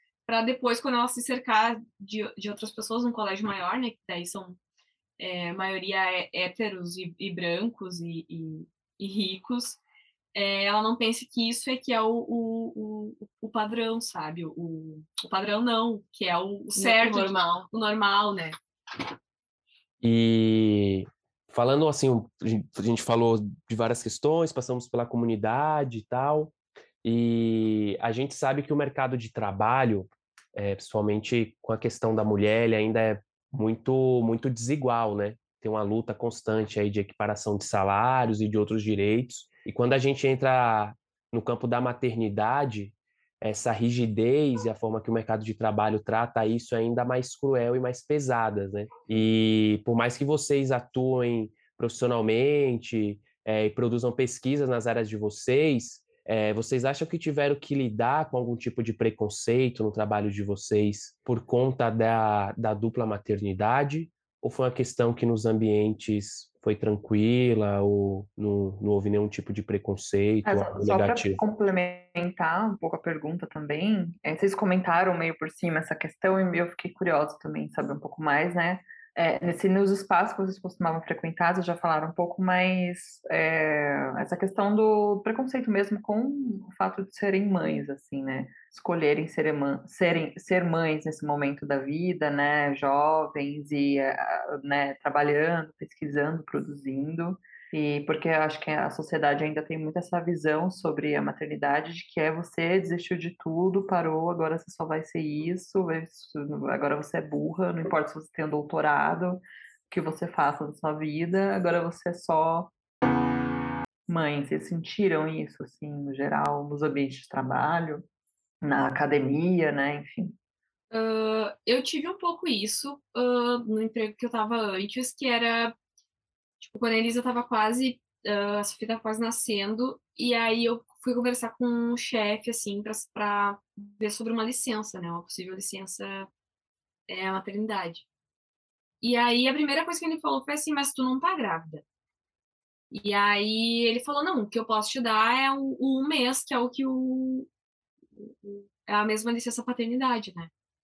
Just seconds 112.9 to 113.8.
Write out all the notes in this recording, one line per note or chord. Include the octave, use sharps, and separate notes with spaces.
E2 C#3 E3 B3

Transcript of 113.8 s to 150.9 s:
mãe. Vocês sentiram isso, assim, no geral, nos ambientes de trabalho, na academia, né, enfim? Uh, eu tive um pouco isso uh, no emprego que eu estava antes, que era, tipo, quando a Elisa estava quase a Sofia tá quase nascendo, e aí eu fui conversar com um chefe, assim, para ver sobre uma licença, né, uma possível licença é, maternidade. E aí a primeira coisa que ele falou foi assim, mas tu não tá grávida. E aí ele falou, não, o que eu posso te dar é o, o um mês, que é o que o, é a mesma licença paternidade, né?